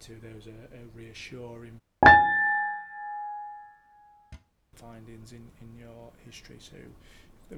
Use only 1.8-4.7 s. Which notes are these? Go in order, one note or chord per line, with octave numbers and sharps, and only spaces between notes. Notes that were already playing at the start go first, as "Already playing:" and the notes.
G#5 A6